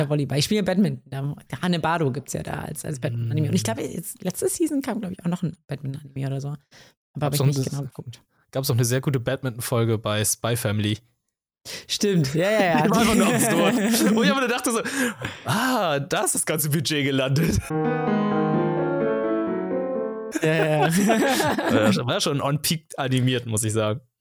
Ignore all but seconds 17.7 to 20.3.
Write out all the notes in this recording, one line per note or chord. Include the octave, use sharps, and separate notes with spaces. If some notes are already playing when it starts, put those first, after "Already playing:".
Already playing: D#3
B3
G#3
D#3
F3
C#4
A3
E4
F#3
C4
A3